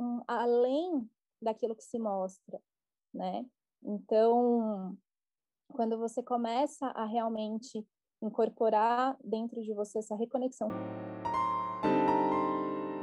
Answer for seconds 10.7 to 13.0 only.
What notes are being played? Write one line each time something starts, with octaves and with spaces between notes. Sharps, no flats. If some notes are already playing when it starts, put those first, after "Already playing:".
Already playing: A2 F#3 C4 D#4 D6
A#5
C6
D3 G3 C4 D#4 A5
A#5
C6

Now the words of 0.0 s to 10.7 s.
um além daquilo que se mostra, né? Então, quando você começa a realmente incorporar dentro de você essa reconexão